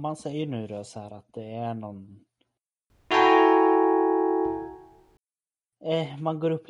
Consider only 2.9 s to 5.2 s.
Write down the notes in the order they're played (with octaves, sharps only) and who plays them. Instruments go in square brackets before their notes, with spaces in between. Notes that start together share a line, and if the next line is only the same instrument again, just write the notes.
[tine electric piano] E4 F#4 A4 G5 G#5 A#5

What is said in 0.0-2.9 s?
man säger nu då så här att det är någon